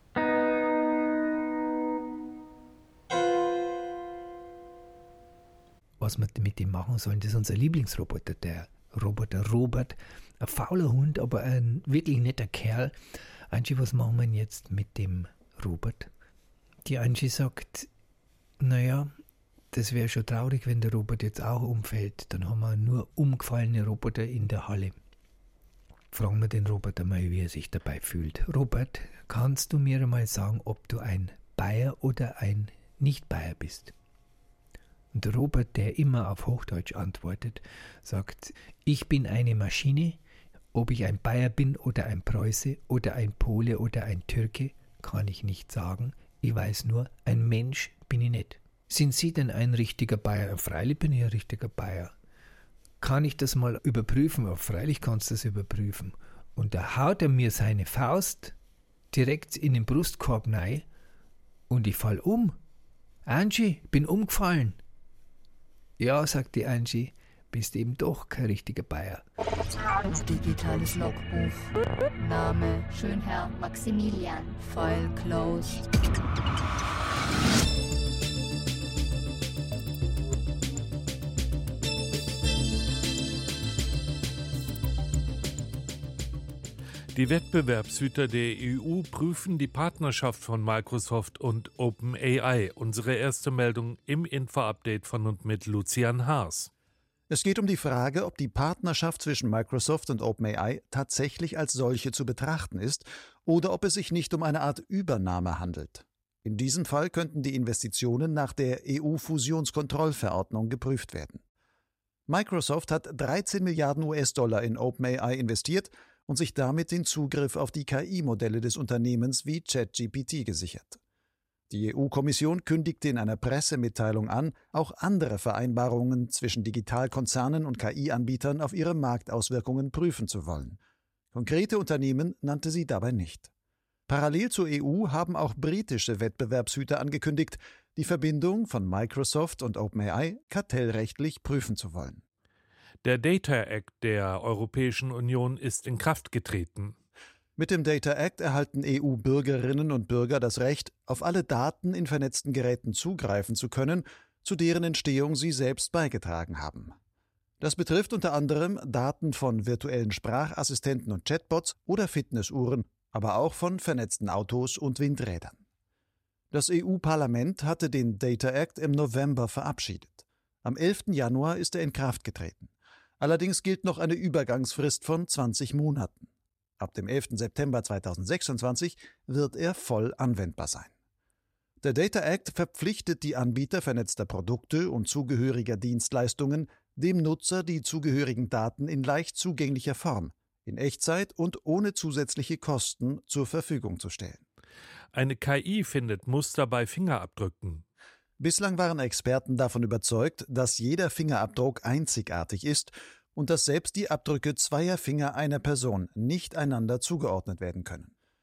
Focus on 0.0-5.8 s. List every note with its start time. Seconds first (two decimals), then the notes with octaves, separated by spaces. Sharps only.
0.16 B3 D#4
3.10 F4 B4 C5 F#5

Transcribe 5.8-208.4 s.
was wir mit dem machen sollen. Das ist unser Lieblingsroboter, der Roboter Robert. Ein fauler Hund, aber ein wirklich netter Kerl. Angie, was machen wir jetzt mit dem Robert? Die Angie sagt, naja, das wäre schon traurig, wenn der Robert jetzt auch umfällt. Dann haben wir nur umgefallene Roboter in der Halle. Fragen wir den Robert einmal, wie er sich dabei fühlt. Robert, kannst du mir mal sagen, ob du ein Bayer oder ein Nicht-Bayer bist? Und der Robert, der immer auf Hochdeutsch antwortet, sagt, ich bin eine Maschine, ob ich ein Bayer bin oder ein Preuße oder ein Pole oder ein Türke, kann ich nicht sagen. Ich weiß nur, ein Mensch bin ich nicht. Sind Sie denn ein richtiger Bayer? Freilich bin ich ein richtiger Bayer. Kann ich das mal überprüfen? Freilich kannst du das überprüfen. Und da haut er mir seine Faust direkt in den Brustkorb rein und ich fall um. Angie, bin umgefallen. Ja, sagt die Angie, bist eben doch kein richtiger Bayer. Digitales Logbuch. Name Schönherr Maximilian. File closed. Die Wettbewerbshüter der EU prüfen die Partnerschaft von Microsoft und OpenAI. Unsere erste Meldung im Info-Update von und mit Lucian Haas. Es geht um die Frage, ob die Partnerschaft zwischen Microsoft und OpenAI tatsächlich als solche zu betrachten ist oder ob es sich nicht um eine Art Übernahme handelt. In diesem Fall könnten die Investitionen nach der EU-Fusionskontrollverordnung geprüft werden. Microsoft hat 13 Milliarden US-Dollar in OpenAI investiert und sich damit den Zugriff auf die KI-Modelle des Unternehmens wie ChatGPT gesichert. Die EU-Kommission kündigte in einer Pressemitteilung an, auch andere Vereinbarungen zwischen Digitalkonzernen und KI-Anbietern auf ihre Marktauswirkungen prüfen zu wollen. Konkrete Unternehmen nannte sie dabei nicht. Parallel zur EU haben auch britische Wettbewerbshüter angekündigt, die Verbindung von Microsoft und OpenAI kartellrechtlich prüfen zu wollen. Der Data Act der Europäischen Union ist in Kraft getreten. Mit dem Data Act erhalten EU-Bürgerinnen und Bürger das Recht, auf alle Daten in vernetzten Geräten zugreifen zu können, zu deren Entstehung sie selbst beigetragen haben. Das betrifft unter anderem Daten von virtuellen Sprachassistenten und Chatbots oder Fitnessuhren, aber auch von vernetzten Autos und Windrädern. Das EU-Parlament hatte den Data Act im November verabschiedet. Am 11. Januar ist er in Kraft getreten. Allerdings gilt noch eine Übergangsfrist von 20 Monaten. Ab dem 11. September 2026 wird er voll anwendbar sein. Der Data Act verpflichtet die Anbieter vernetzter Produkte und zugehöriger Dienstleistungen, dem Nutzer die zugehörigen Daten in leicht zugänglicher Form, in Echtzeit und ohne zusätzliche Kosten zur Verfügung zu stellen. Eine KI findet Muster bei Fingerabdrücken. Bislang waren Experten davon überzeugt, dass jeder Fingerabdruck einzigartig ist und dass selbst die Abdrücke zweier Finger einer Person nicht einander zugeordnet werden können.